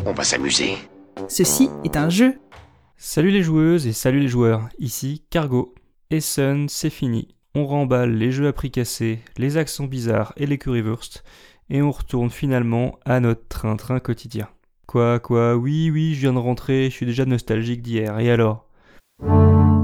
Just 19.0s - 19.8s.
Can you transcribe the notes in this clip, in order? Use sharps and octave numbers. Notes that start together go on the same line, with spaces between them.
F#2 D3 A3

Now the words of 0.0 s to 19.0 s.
On va s'amuser. Ceci est un jeu. Salut les joueuses et salut les joueurs, ici Cargo. Essen, c'est fini. On remballe les jeux à prix cassé, les accents bizarres et les currywurst, et on retourne finalement à notre train-train quotidien. Quoi, quoi, oui, oui, je viens de rentrer, je suis déjà nostalgique d'hier, et alors?